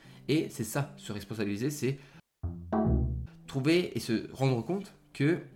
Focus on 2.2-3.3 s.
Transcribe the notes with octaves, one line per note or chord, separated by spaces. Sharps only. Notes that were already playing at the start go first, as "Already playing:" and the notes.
F2
G#3 A3 E4 F#4 G4
C#2 B2 E3